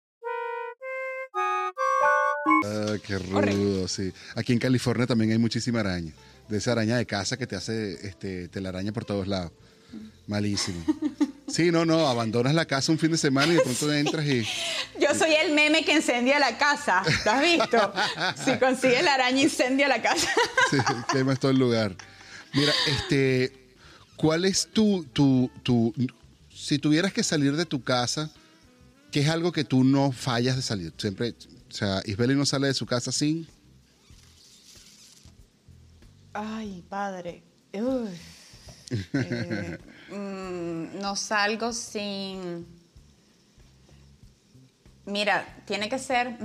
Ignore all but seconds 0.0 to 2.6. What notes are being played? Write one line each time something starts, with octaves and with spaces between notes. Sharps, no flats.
A#4 B4
C5
F#4 G#5 D#6
C5 C#6 D6
D5 A5 F#6
D#4 C6 C#6 C#7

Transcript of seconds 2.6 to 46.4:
Ah, qué Horrible. rudo, sí. Aquí en California también hay muchísima araña. De esa araña de casa que te hace este, telaraña por todos lados. Malísimo. Sí, no, no, abandonas la casa un fin de semana y de pronto entras y... Yo soy el meme que incendia la casa. ¿Lo has visto? Si consigue la araña, incendia la casa. Sí, quemas todo el lugar. Mira, este, ¿cuál es tu, tu, tu, si tuvieras que salir de tu casa, qué es algo que tú no fallas de salir? Siempre, o sea, Isbeli no sale de su casa sin, Ay, padre. Eh, mm, no salgo sin. Mira, tiene que ser.